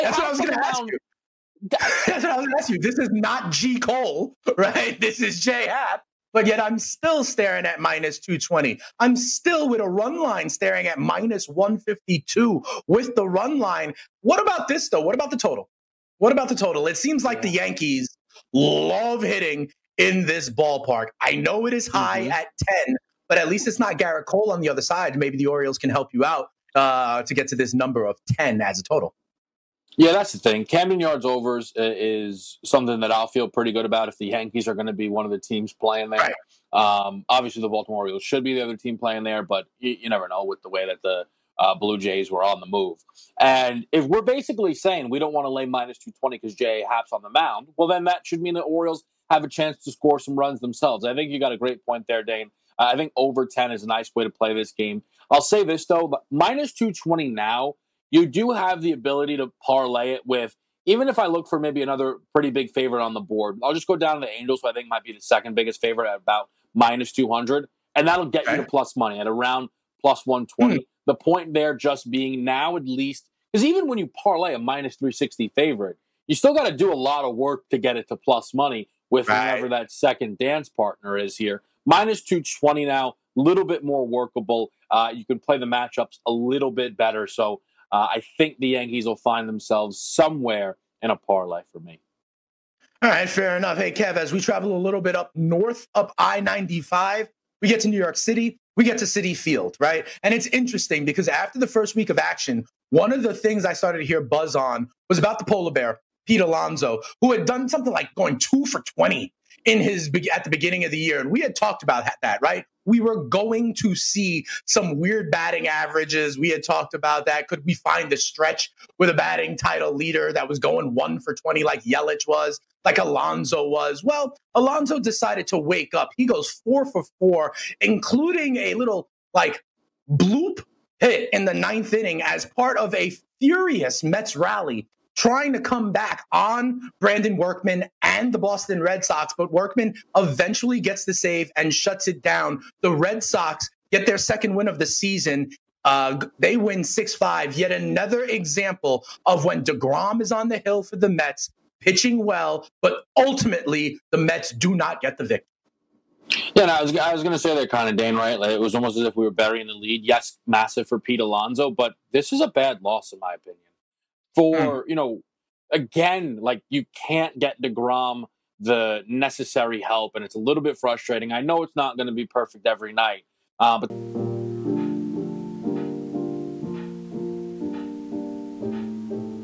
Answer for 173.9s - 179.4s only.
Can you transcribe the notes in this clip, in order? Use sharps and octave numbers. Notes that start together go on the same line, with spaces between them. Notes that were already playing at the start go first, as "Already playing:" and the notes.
Already playing: A#2 G3 A#3
A#2 G3 A#3
D3 F3 A3 D4 G4
D3 F3 A3 D4 G4
D3 G3 A#3 F4
D3 G3 A#3 F4
F3 A#3 F4
F3 A#3 F4
G3 A#3 D4
G3 A#3 D4
A2 A3 D#4 G4
A2 A3 D#4 G4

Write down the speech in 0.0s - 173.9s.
That's what I was going to ask mound. you. That's what I was going to ask you. This is not G. Cole, right? This is J. Happ. But yet I'm still staring at minus 220. I'm still with a run line staring at minus 152 with the run line. What about this, though? What about the total? What about the total? It seems like the Yankees love hitting in this ballpark. I know it is high Mhm. at 10, but at least it's not Gerrit Cole on the other side. Maybe the Orioles can help you out uh, to get to this number of 10 as a total. Yeah, that's the thing. Camden Yards overs uh, is something that I'll feel pretty good about if the Yankees are going to be one of the teams playing there. Right. Um, obviously, the Baltimore Orioles should be the other team playing there, but you, you never know with the way that the uh, Blue Jays were on the move. And if we're basically saying we don't want to lay minus 220 because Jay Happ's on the mound, well, then that should mean the Orioles have a chance to score some runs themselves. I think you got a great point there, Dane. Uh, I think over 10 is a nice way to play this game. I'll say this, though, but minus 220 now, you do have the ability to parlay it with, even if I look for maybe another pretty big favorite on the board, I'll just go down to the Angels, who I think might be the second biggest favorite at about minus 200. And that'll get you to plus money at around plus 120. The point there just being now, at least, because even when you parlay a minus 360 favorite, you still got to do a lot of work to get it to plus money with Right. whoever that second dance partner is here. Minus 220 now, a little bit more workable. Uh, you can play the matchups a little bit better. So uh, I think the Yankees will find themselves somewhere in a parlay for me. All right, fair enough. Hey, Kev, as we travel a little bit up north, up I 95, we get to New York City, we get to Citi Field, right? And it's interesting because after the first week of action, one of the things I started to hear buzz on was about the polar bear, Pete Alonso, who had done something like going two for 20 in his at the beginning of the year. And we had talked about that- right? We were going to see some weird batting averages. We had talked about that. Could we find the stretch with a batting title leader that was going one for 20 like Yelich was? like Alonso was. Well, Alonso decided to wake up. He goes four for four, including a little like bloop hit in the ninth inning as part of a furious Mets rally trying to come back on Brandon Workman and the Boston Red Sox. But Workman eventually gets the save and shuts it down. The Red Sox get their second win of the season. Uh, they win 6 5. Yet another example of when DeGrom is on the hill for the Mets, pitching well, but ultimately the Mets do not get the victory. Yeah, no, I was I was going to say that kind of Dane, right? Like, it was almost as if we were burying the lead. Yes, massive for Pete Alonso, but this is a bad loss in my opinion. For mm. you know, again, like you can't get Degrom the necessary help, and it's a little bit frustrating. I know it's not going to be perfect every night, uh, but